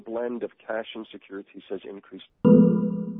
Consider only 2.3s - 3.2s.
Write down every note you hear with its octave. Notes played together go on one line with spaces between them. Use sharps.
F3 G#3 A3 B3 B4